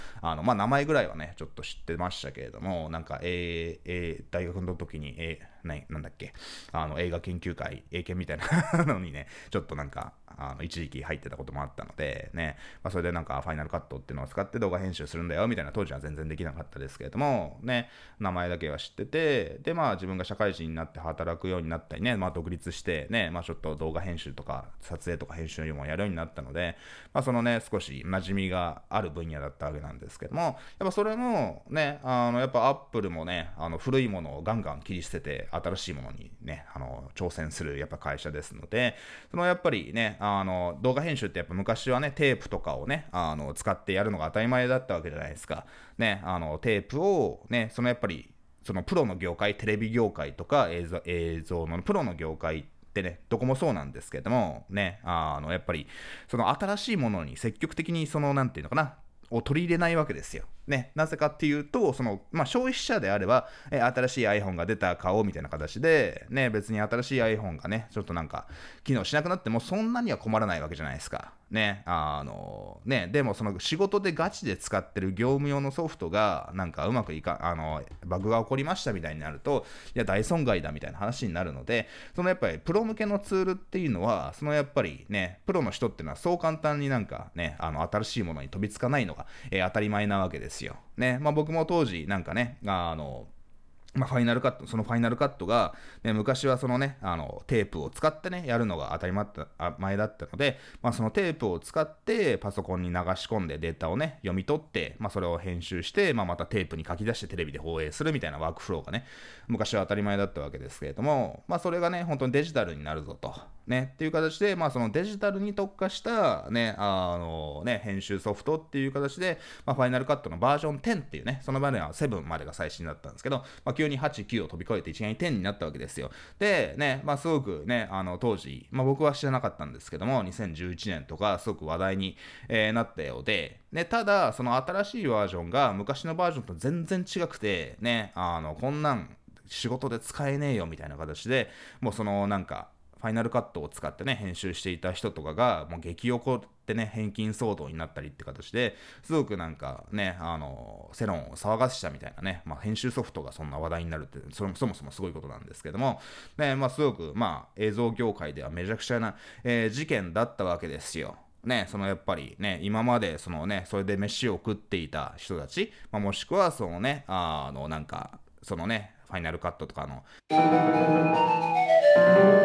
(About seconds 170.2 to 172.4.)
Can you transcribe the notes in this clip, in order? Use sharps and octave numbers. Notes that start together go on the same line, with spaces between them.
D#3 G5
E3
D#3
E3 F#5
D#3
E3
D#3 G#5
E3
D#3
E3
D#3
E3 A#5
A5
G#5
F#5
E5
D5
F3
F#3
G3
G#3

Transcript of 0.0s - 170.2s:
あの、まあ名前ぐらいはね、ちょっと知ってましたけれども、なんか、えー、えー、大学の時に、えー、な、なんだっけ、あの、映画研究会、英検みたいな のにね、ちょっとなんか、あの、一時期入ってたこともあったので、ね、まあそれでなんか、ファイナルカットっていうのを使って動画編集するんだよ、みたいな当時は全然できなかったですけれども、ね、名前だけは知ってて、で、まあ自分が社会人になって働くようになったりね、まあ独立してね、まあちょっと動画編集とか撮影とか編集もやるようになったので、まあそのね、少し馴染みがある分野だったわけなんですけども、やっぱそれもね、あの、やっぱアップルもね、あの古いものをガンガン切り捨てて新しいものにね、あの、挑戦するやっぱ会社ですので、そのやっぱりね、あの、動画編集ってやっぱ昔はね、テープとかをね、あの、使ってやるのが当たり前だったわけじゃないですか。ね、あの、テープをね、そのやっぱり、そのプロの業界、テレビ業界とか映像映像のプロの業界ってね、どこもそうなんですけども、ね、あの、やっぱり、その新しいものに積極的にその、なんていうのかな、を取り入れないわけですよ。ね、なぜかっていうと、その、まあ、消費者であれば、え新しい iPhone が出た買おうみたいな形で、ね、別に新しい iPhone がね、ちょっとなんか、機能しなくなってもそんなには困らないわけじゃないですか。ね、あの、ね、でもその仕事でガチで使ってる業務用のソフトが、なんかうまくいか、あの、バグが起こりましたみたいになると、いや、大損害だみたいな話になるので、そのやっぱりプロ向けのツールっていうのは、そのやっぱりね、プロの人っていうのはそう簡単になんかね、あの、新しいものに飛びつかないのが、えー、当たり前なわけですですよ。ね、まあ僕も当時なんかね、あの、まあ、ファイナルカット、そのファイナルカットが、ね、昔はそのね、あの、テープを使ってね、やるのが当たり前だったので、まあ、そのテープを使ってパソコンに流し込んでデータをね、読み取って、まあ、それを編集して、まあ、またテープに書き出してテレビで放映するみたいなワークフローがね、昔は当たり前だったわけですけれども、まあ、それがね、本当にデジタルになるぞと。ね、っていう形で、まあ、そのデジタルに特化した、ね、あの、ね、編集ソフトっていう形で、まあ、ファイナルカットのバージョン10っていうね、その場では7までが最新だったんですけど、まあ、急に8、9を飛び越えて一概に10になったわけですよ。で、ね、まあ、すごくね、あの、当時、まあ、僕は知らなかったんですけども、2011年とか、すごく話題に、えー、なったようで、ね、ただ、その新しいバージョンが昔のバージョンと全然違くて、ね、あの、こんなん、仕事で使えねえよみたいな形で、もうそのなんか、ファイナルカットを使ってね、編集していた人とかが、もう激怒ってね、返金騒動になったりって形で、すごくなんかね、あの、世論を騒がしたみたいなね、まあ編集ソフトがそんな話題になるってそ、そもそもすごいことなんですけども、ね、まあすごく、まあ映像業界ではめちゃくちゃな、えー、事件だったわけですよ。ね、そのやっぱりね、今までそのね、それで飯を食っていた人たち、まあ、もしくはそのね、あの、なんか、そのね、ファイナルカットとかの